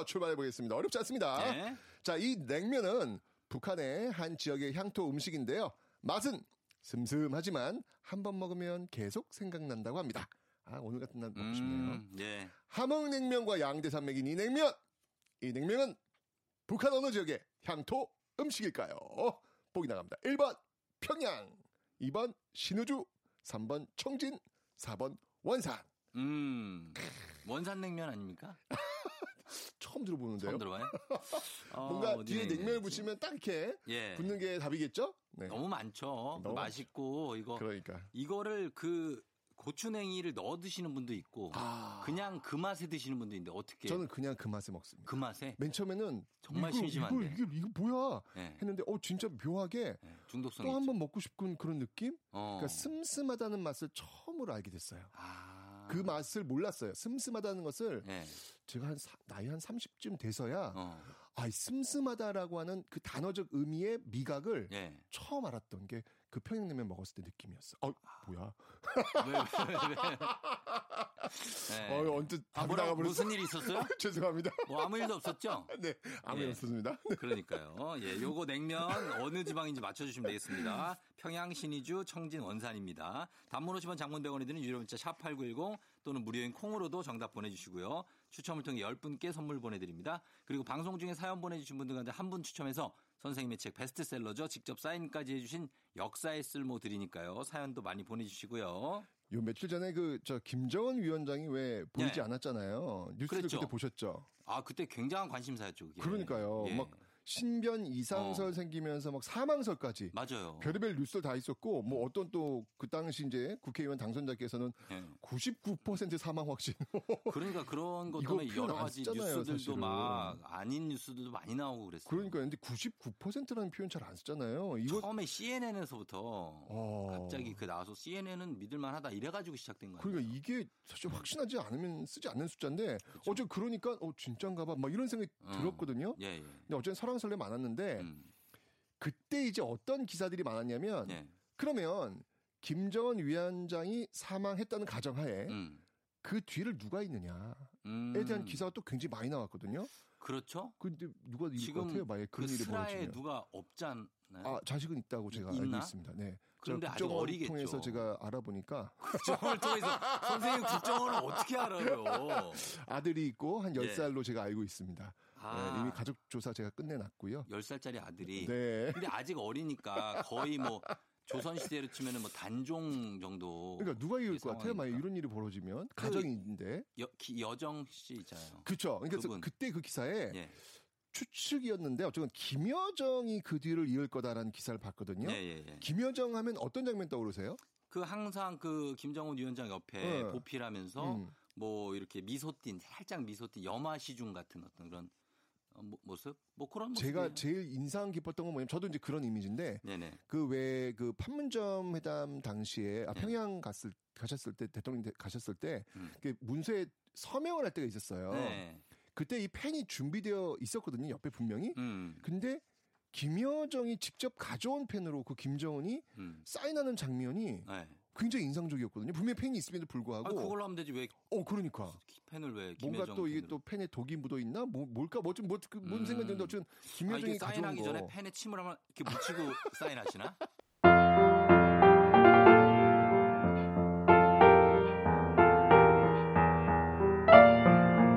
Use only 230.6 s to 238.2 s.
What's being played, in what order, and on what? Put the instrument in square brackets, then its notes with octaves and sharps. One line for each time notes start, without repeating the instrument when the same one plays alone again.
[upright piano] F2 F4
G3
F2 F4
G3 G4
A#2 G4
F4
G4
A#2 F4 A4
G3
G3
F2
F2
F2 F4 A4
F2 G4 A#4
G3
E2
E2 F4 A4
E2 G4 A#4
E2
E2
E2
G3
E5
A#2 D5 F5
F3
A#2